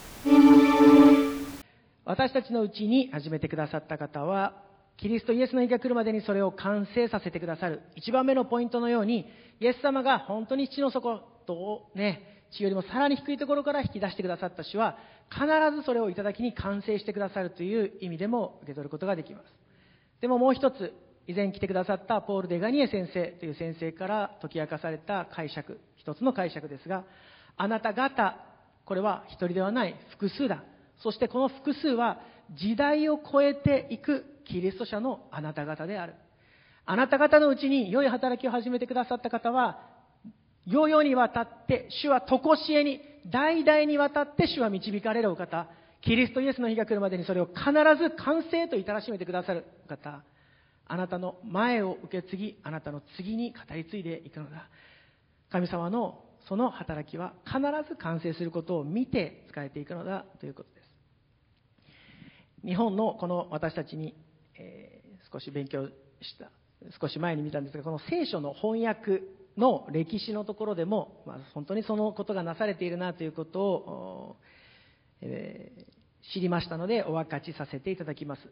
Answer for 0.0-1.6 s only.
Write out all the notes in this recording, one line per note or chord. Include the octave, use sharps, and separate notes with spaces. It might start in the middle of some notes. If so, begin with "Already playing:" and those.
C#4 D4 A4 D6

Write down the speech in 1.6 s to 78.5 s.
私たちのうちに始めてくださった方は、キリストイエスの日が来るまでにそれを完成させてくださる。一番目のポイントのように、イエス様が本当に地の底とね、地よりもさらに低いところから引き出してくださった主は、必ずそれをいただきに完成してくださるという意味でも受け取ることができます。でももう一つ、以前来てくださったポール・デガニエ先生という先生から解き明かされた解釈、一つの解釈ですが、あなた方、これは一人ではない複数だ。そしてこの複数は時代を超えていくキリスト者のあなた方である。あなた方のうちに良い働きを始めてくださった方は、世々にわたって、主は常しえに、代々にわたって主は導かれるお方、キリストイエスの日が来るまでにそれを必ず完成と至らしめてくださるお方、あなたの前を受け継ぎ、あなたの次に語り継いでいくのだ。神様のその働きは必ず完成することを見て使えていくのだということです。日本のこの私たちに、えー、少し勉強した、少し前に見たんですが、この聖書の翻訳の歴史のところでも、まあ、本当にそのことがなされているなということを、えー、知りましたのでお分かちさせていただきます。